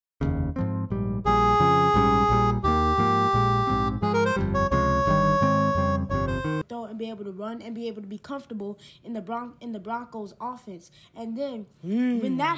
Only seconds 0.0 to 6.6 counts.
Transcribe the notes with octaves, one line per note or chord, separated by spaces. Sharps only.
F1 D#2 C#3
G#2 F3 C4
A#1 G#2 G3
A#1 A#2 G3 G#4
F2 C#3 F3
A#1 G#2 G3 C#4
A#1 A#2 G3
D#2 D#3 A#3 G4
G#2 F3 A#3
A#1 A#2 G#3
A#1 G#2 G3 C4
G#2 F3 G#3 G#4
A#4
C5
G1 F2 C#3 G3
C#5
C#2 C3 F3 G#3 C#5
G1 G2 D#3 G3
G#2 D#3 G#3 C4
F2 C#3 G3 C4
G1 F2 C3 C#5
C5
D#3